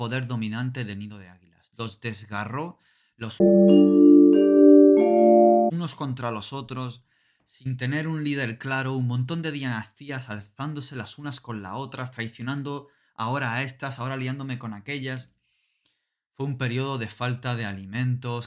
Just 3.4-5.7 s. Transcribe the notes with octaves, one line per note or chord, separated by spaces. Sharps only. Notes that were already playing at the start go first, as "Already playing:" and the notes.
Already playing: G3 F4 A4 D5
D4 F4 A4
D4 G4 D5
A3 F4 D5 F5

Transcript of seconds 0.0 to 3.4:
poder dominante de Nido de Águilas. Los desgarró los